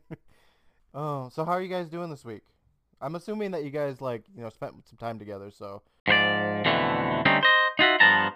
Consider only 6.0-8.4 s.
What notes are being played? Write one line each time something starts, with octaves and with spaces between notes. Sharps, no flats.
G#2 F3 C5 D5
F2 B2 D3 E3 A3
D3 G3 A3 C4 C#4 D#4
C5 D#5
D#4 F4 F#4 E5
G2 F3 B3 A5 A#5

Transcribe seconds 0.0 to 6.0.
Oh, so how are you guys doing this week? I'm assuming that you guys like you know spent some time together, so